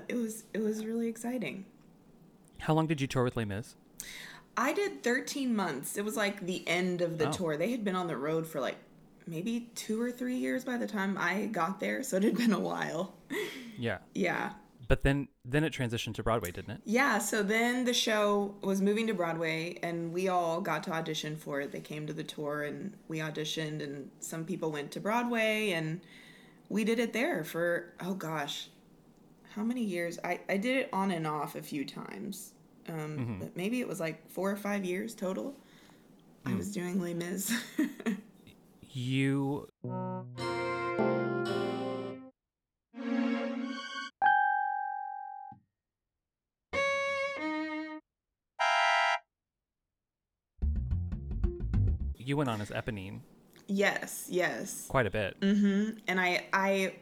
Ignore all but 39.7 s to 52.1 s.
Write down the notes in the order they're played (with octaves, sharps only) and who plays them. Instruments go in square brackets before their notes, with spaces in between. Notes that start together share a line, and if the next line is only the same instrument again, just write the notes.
[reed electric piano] B2 [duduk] F#3
[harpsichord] F2 A#3 C6 [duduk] F4 [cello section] A#4 C5
[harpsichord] C2 [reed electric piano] A3 G4
[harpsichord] A#1 G3 F#4 [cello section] C4
[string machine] A#3 C4 C#4 C#5
C#6 F#6 G6
[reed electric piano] G5 G#5 G6
[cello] C#5
D#4
[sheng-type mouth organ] E5 F5 G5 G#5 A#5 B5
[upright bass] D2
B1
F2
C#2
F#1
F4
A1
G1
D#2
C#2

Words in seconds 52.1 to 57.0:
you went on as Eponine yes, yes. quite a bit. and I I